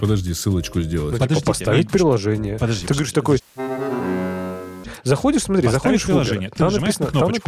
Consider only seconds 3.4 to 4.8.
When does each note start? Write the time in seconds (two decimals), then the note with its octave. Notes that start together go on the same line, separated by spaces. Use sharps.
3.58 C3
3.68 C3
3.79 C#3
3.89 B2
4.00 F#2